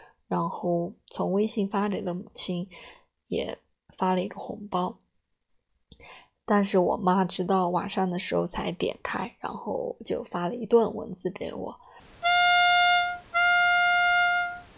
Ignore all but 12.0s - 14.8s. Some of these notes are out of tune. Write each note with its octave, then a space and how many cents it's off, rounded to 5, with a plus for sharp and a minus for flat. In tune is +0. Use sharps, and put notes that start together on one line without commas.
F5 +25
F5 +20